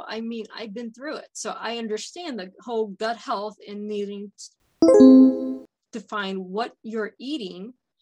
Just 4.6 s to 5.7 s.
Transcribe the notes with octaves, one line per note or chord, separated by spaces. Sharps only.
E4
C5
G#4
C4